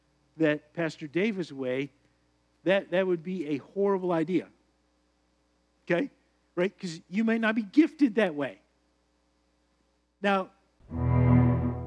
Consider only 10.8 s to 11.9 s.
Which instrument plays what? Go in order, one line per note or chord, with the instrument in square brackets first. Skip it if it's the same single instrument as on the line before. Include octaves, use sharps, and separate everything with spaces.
[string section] E2 B2